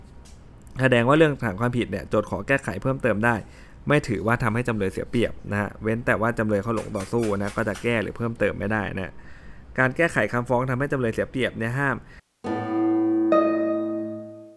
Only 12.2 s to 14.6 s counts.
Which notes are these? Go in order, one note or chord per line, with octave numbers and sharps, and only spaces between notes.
A2 B3
D#5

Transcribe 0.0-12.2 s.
แสดงว่าเรื่องฐานความผิดเนี่ยโจทย์ขอแก้ไขเพิ่มเติมได้ไม่ถือว่าทำให้จำเลยเสียเปรียบนะฮะเว้นแต่ว่าจำเลยเขาหลงต่อสู้นะก็จะแก้หรือเพิ่มเติมไม่ได้นะการแก้ไขคำฟ้องทำให้จำเลยเสียเปรียบเนี่ยห้าม